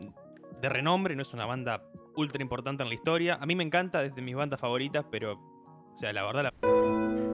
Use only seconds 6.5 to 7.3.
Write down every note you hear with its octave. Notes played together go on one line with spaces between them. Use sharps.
A2 B4
A2
B3